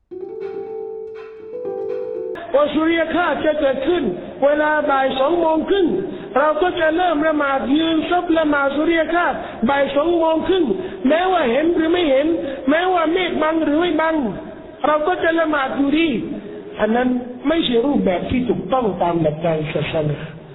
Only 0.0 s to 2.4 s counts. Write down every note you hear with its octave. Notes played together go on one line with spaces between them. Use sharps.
F#4
G4
A4
G4
G4
A4
A4
B4
G4
A4
B4
A4
F#4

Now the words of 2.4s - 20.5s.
ว่าสุริยคราสจะเกิดขึ้นเวลาบ่ายสองโมงครึ่งเราก็จะเริ่มละหมาดยืนซับละหมาดสุริยคราสบ่ายสองโมงครึ่งแม้ว่าเห็นหรือไม่เห็นแม้ว่าเมฆบังหรือไม่บังเราก็จะละหมาดอยู่ดีอันนั้นไม่ใช่รูปแบบที่ถูกต้องตามหลักการศาสนา